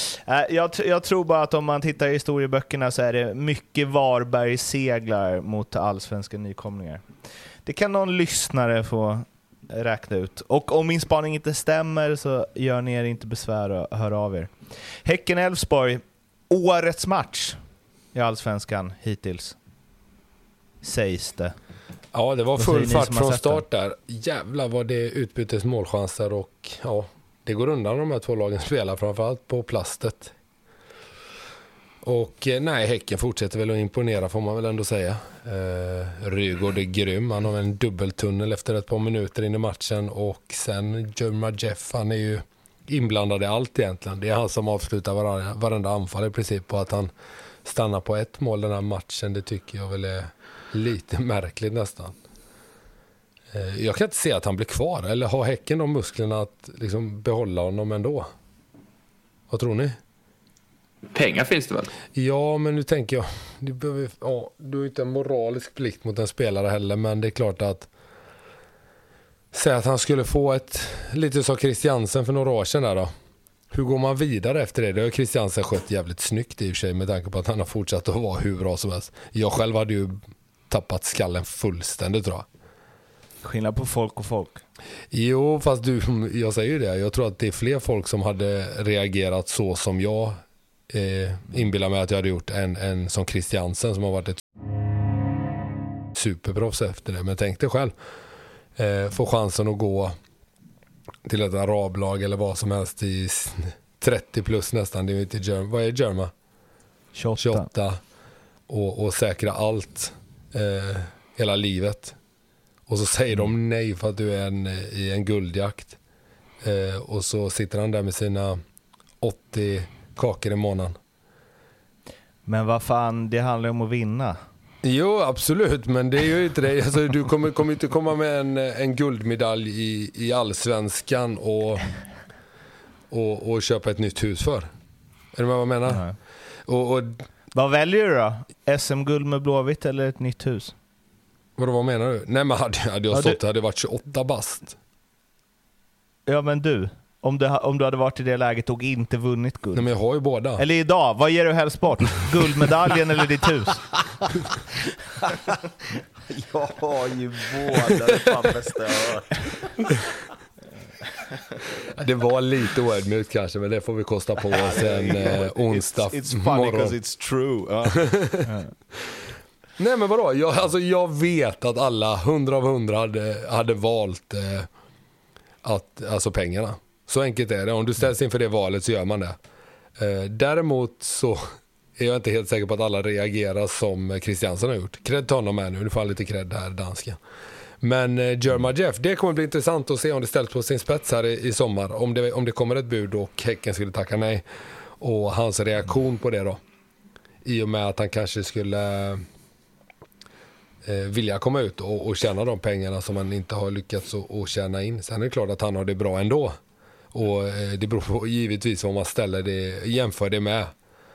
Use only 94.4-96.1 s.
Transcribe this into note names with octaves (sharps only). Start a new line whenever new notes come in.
D#2 G#2 C#3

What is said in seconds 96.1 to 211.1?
superproffs efter det. Men tänk dig själv. Eh, få chansen att gå till ett arablag eller vad som helst i 30 plus nästan. Det är inte Germ vad är Germa? 28. 28. Och, och säkra allt eh, hela livet. Och så säger de nej för att du är en, i en guldjakt. Eh, och så sitter han där med sina 80 kakor i månaden. Men vad fan, det handlar ju om att vinna. Jo, absolut, men det är ju inte det. Alltså, du kommer, kommer inte komma med en, en guldmedalj i, i allsvenskan och, och, och köpa ett nytt hus för. Är du med vad jag menar? Nej. Och, och Vad väljer du då? SM-guld med Blåvitt eller ett nytt hus? vadå, vad menar du? Nej, men hade, hade jag Ja, stått du- hade jag varit 28 bast. Ja men du, om du, om du hade varit i det läget och inte vunnit guld. Nej, men jag har ju båda. Eller idag, vad ger du helst bort? Guldmedaljen eller ditt hus? Jag har ju båda, det är fan bästa jag har hört. Det var lite oödmjukt kanske, men det får vi kosta på oss en eh, onsdag It's, it's funny morgon. because it's true. Ja. Nej men vadå, jag, alltså, jag vet att alla, hundra av hundra hade, hade valt eh, att, alltså pengarna. Så enkelt är det. Om du ställs inför det valet så gör man det. Eh, däremot så är jag inte helt säker på att alla reagerar som Christiansen har gjort. Cred till honom här nu, nu får han lite cred här, dansken. Men eh, Jerma Jeff, det kommer bli intressant att se om det ställs på sin spets här i, i sommar. Om det, om det kommer ett bud och Häcken skulle tacka nej. Och hans reaktion på det då. I och med att han kanske skulle eh, vilja komma ut och, och tjäna de pengarna som han inte har lyckats att tjäna in. Sen är det klart att han har det bra ändå. Och eh, det beror på givetvis vad man ställer det, jämför det med.